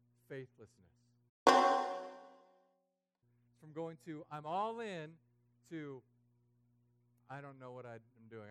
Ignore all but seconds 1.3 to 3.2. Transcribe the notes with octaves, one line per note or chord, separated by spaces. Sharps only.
F#3 C4